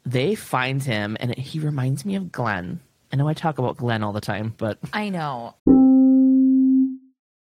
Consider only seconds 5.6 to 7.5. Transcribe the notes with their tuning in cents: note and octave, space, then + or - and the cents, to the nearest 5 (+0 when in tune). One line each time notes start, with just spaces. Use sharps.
C4 +10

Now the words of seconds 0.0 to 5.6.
They find him, and he reminds me of Glenn. I know I talk about Glenn all the time, but I know.